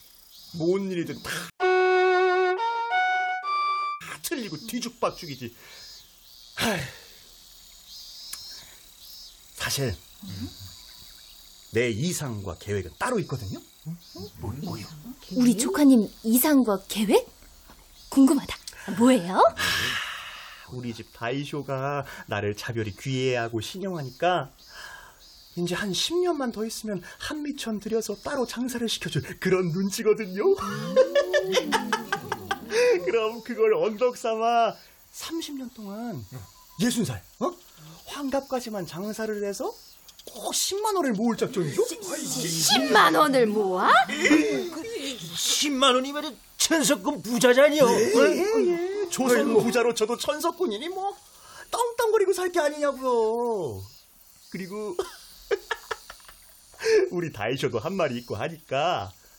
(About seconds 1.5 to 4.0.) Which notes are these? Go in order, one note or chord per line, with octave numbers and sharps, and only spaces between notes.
F#4
A#4
F#5
D6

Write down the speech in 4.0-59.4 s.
틀리고 뒤죽박죽이지. 하이. 사실 내 이상과 계획은 따로 있거든요. 우리 조카님 이상과 계획? 궁금하다. 뭐예요? 우리 집 다이쇼가 나를 차별이 귀해하고 신용하니까 이제 한 10년만 더 있으면 한미천 들여서 따로 장사를 시켜줄 그런 눈치거든요. 그럼 그걸 언덕 삼아 30년 동안 예순 살, 어? 환갑까지만 장사를 해서 꼭 10만 원을 모을 작정이죠? 10만 원을 모아? 10만 원이면 천석금 부자잖요. 예, 예. 조선 부자로 저도 천석군이니 뭐 떵떵거리고 살 게 아니냐고요. 그리고 우리 다이쇼도 한 마리 있고 하니까